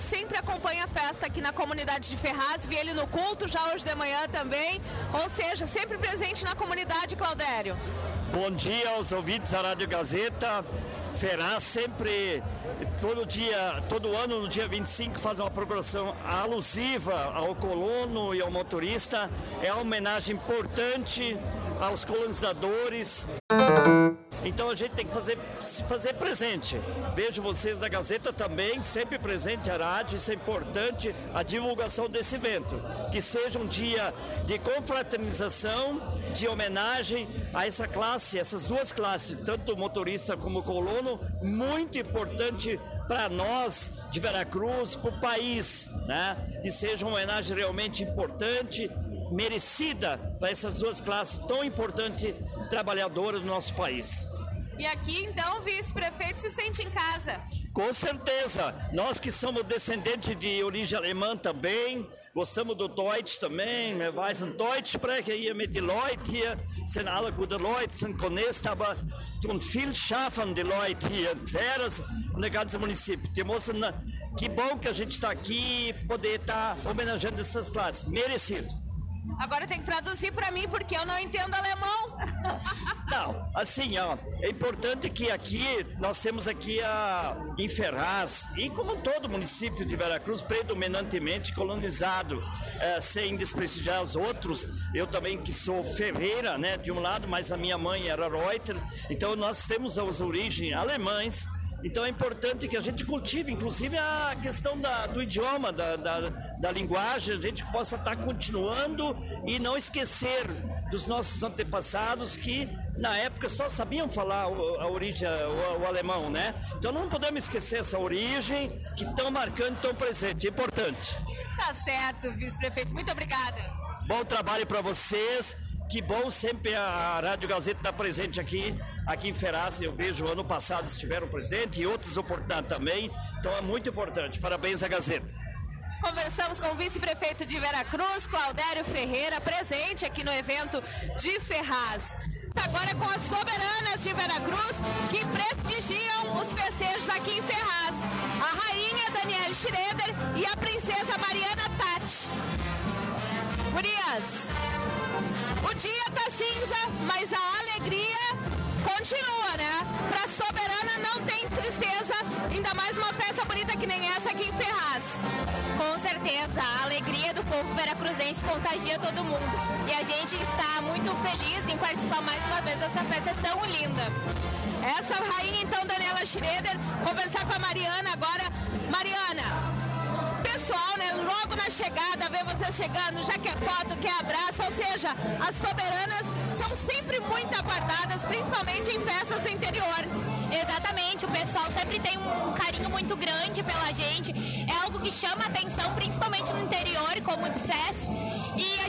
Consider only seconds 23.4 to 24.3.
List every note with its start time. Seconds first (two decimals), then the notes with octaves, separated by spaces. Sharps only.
23.50 A3
23.59 C4
23.68 D#3
23.76 D3
23.85 E3